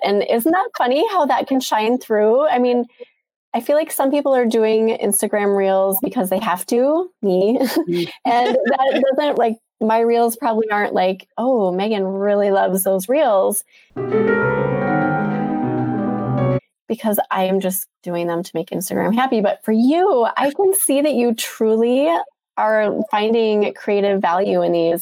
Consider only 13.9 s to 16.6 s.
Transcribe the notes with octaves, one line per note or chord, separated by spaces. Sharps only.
B2 G4
G#3 A4
C#4 A#4
C#2 B4
G3 C5
B3 C#5
G5
D#3 F#5
D#3 G5
G#3
G5
B3
D#4
B2
B2 G5
G#3
D5
B3
C2 D5
F#3 C#5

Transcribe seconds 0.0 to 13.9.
And isn't that funny how that can shine through? I mean, I feel like some people are doing Instagram reels because they have to, me. Mm. and that doesn't like my reels probably aren't like, oh, Megan really loves those reels